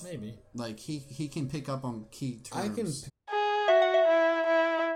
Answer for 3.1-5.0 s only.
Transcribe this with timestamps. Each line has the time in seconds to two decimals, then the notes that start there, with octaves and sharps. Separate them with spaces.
3.30 G#4
3.68 F#4 E5
3.82 F#5
3.94 E5
4.08 E4
4.47 E4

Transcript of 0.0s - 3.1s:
Mm, Maybe Like he he can pick up on key terms. I can